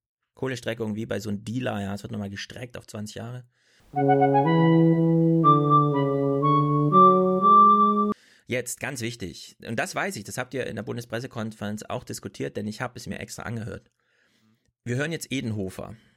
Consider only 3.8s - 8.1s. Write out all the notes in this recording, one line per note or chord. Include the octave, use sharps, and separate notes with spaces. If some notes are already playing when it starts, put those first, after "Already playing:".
C#3 F#5
F#5
F#5
G#5
E3 B5
E3
D3 D6
D6
C#3 B5
D3 C#6
F#3 D6
G#3 D6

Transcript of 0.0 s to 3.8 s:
Kohlestreckung wie bei so einem Dealer, ja, es wird nochmal gestreckt auf 20 Jahre.